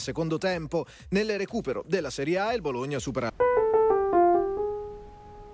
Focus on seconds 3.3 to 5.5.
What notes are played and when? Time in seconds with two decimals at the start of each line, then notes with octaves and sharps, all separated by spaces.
3.40 B4
3.57 A4
3.74 A4
3.90 G4
4.13 F4
4.34 G4
4.57 G#4